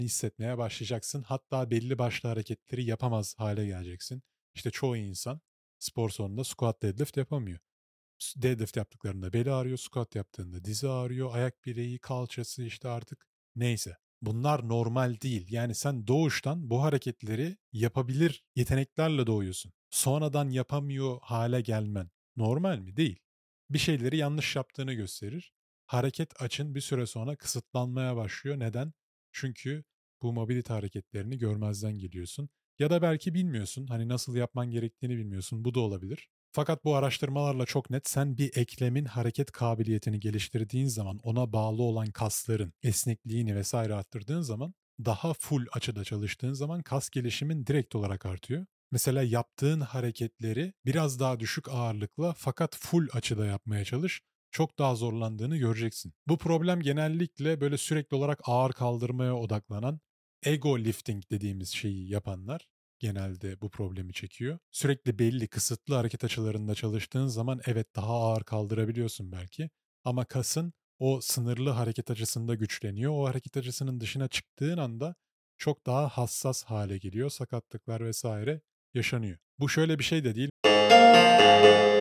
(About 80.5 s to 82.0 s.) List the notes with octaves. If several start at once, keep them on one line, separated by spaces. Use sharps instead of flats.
G#2
A#3
F3
G#2
G#2